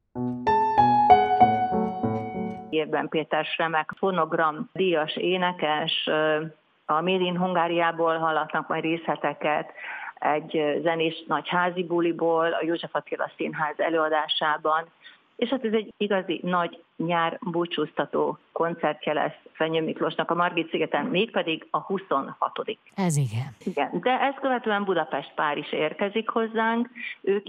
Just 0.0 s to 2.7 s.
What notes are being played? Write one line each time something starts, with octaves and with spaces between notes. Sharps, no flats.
B2
G#3 A5
B2 G#5
G#3 F#5
A2 F#5
F#3 A3
A2
F#3 A3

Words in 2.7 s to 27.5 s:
évben Péter Sremek, fonogram díjas énekes, a Made Hungáriából hallatnak majd részleteket, egy zenés nagy házi buliból, a József Attila Színház előadásában, és hát ez egy igazi nagy nyár búcsúztató koncertje lesz Fenyő Miklósnak a Margit szigeten, mégpedig a 26 Ez igen. Igen, de ezt követően Budapest pár is érkezik hozzánk, ők